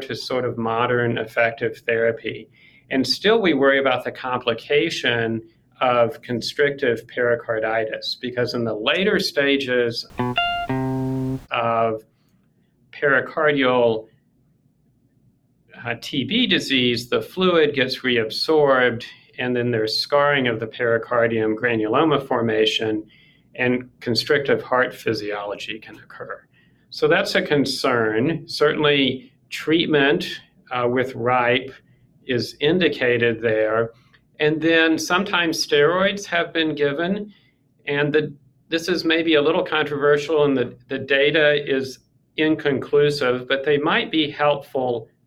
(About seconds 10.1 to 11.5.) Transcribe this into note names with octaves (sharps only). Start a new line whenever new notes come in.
B2
F5
C3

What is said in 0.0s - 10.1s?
to sort of modern effective therapy. And still, we worry about the complication of constrictive pericarditis because in the later stages